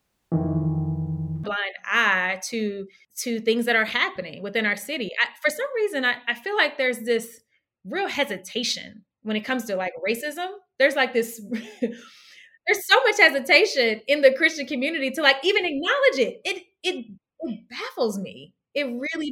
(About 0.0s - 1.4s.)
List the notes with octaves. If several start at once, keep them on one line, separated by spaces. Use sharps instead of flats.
F2 D#3 E3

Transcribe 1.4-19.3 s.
blind eye to to things that are happening within our city. I, for some reason I, I feel like there's this real hesitation when it comes to like racism. There's like this there's so much hesitation in the christian community to like even acknowledge it. It it, it baffles me. It really